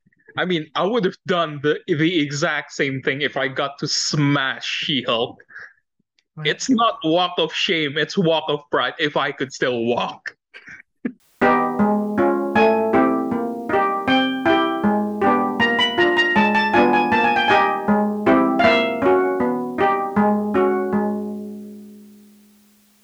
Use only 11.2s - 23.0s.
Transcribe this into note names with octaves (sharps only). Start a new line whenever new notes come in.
B3 D#4 G4
G#3
C#4 F4
A3 G#5
C4 E4 G4
A#3
D#4 G4
C4 G5
E4 G4 G5
G#3
B3 D4 G4
A#3 A#5
B5
D4 F4 A#5
A#5
G#3 A5
A5
B3 D4 F4 G#5
G#5
A#3 A5
G#5
G5
D#4 G4 G#5
G#3
C4 E4 G4
F5
A#3 E5
C#4 F#4
B3
D#4 G4
G#3
C#4 F#4
G#3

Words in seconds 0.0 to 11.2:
I mean I would have done the the exact same thing if I got to smash She-Hulk. It's not walk of shame it's walk of pride if I could still walk.